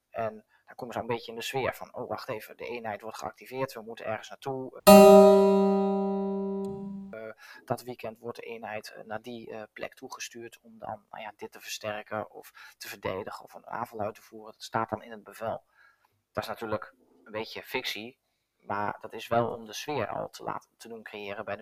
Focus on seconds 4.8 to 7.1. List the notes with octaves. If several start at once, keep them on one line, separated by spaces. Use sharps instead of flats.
G3 D#5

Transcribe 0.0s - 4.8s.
En dan komen ze een beetje in de sfeer van, oh wacht even, de eenheid wordt geactiveerd, we moeten ergens naartoe.